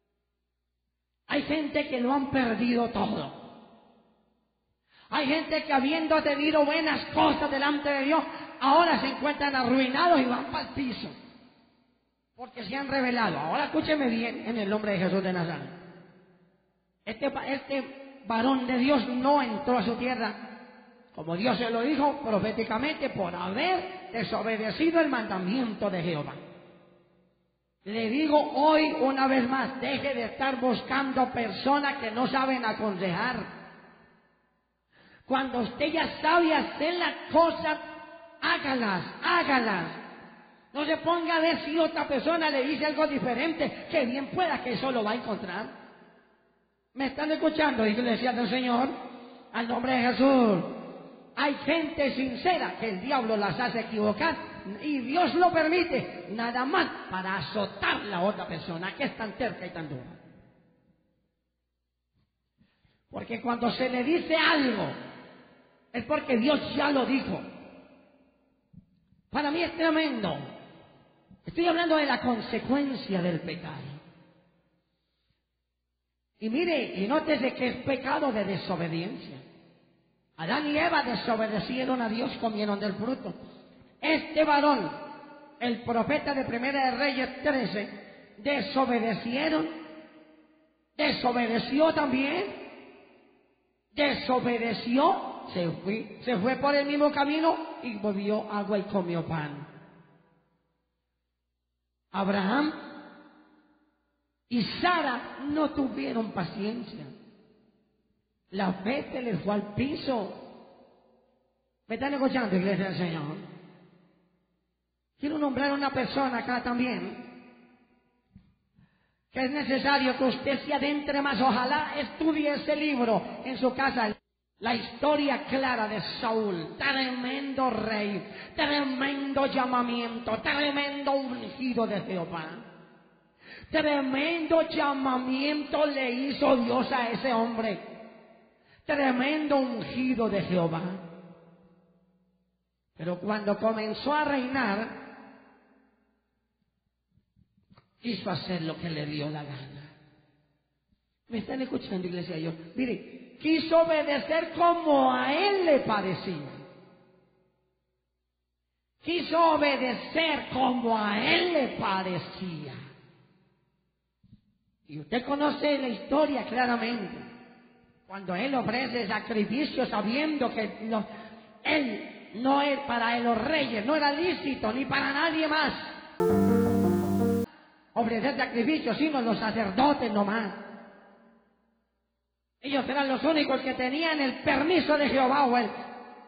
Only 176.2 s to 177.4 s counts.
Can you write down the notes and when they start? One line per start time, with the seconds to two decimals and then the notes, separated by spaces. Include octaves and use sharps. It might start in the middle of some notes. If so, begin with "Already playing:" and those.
Already playing: F3 A4
176.29 G2
176.48 A#3
176.66 G2
176.84 F3
177.03 G2
177.19 A#3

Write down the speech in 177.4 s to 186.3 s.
ofrecer sacrificios, sino los sacerdotes nomás. Ellos eran los únicos que tenían el permiso de Jehová o